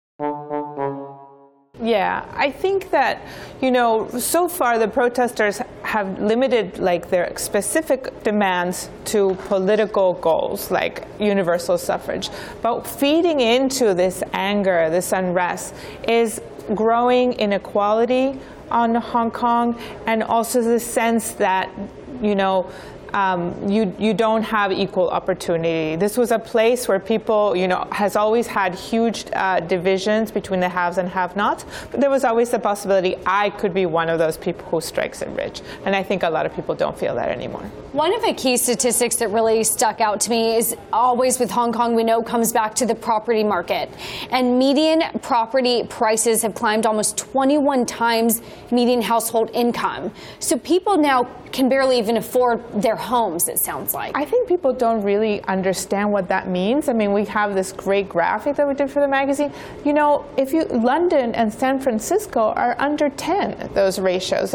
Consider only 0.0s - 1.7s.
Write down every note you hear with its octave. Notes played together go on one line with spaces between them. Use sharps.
D3
D3
C#3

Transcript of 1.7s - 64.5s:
Yeah, I think that, you know, so far the protesters have limited like their specific demands to political goals like universal suffrage. But feeding into this anger, this unrest is growing inequality on Hong Kong and also the sense that you know um, you you don't have equal opportunity. This was a place where people, you know, has always had huge uh, divisions between the haves and have-nots. But there was always the possibility I could be one of those people who strikes it rich, and I think a lot of people don't feel that anymore. One of the key statistics that really stuck out to me is always with Hong Kong, we know comes back to the property market, and median property prices have climbed almost 21 times median household income. So people now can barely even afford their homes, it sounds like. I think people don't really understand what that means. I mean, we have this great graphic that we did for the magazine. You know, if you, London and San Francisco are under 10, those ratios.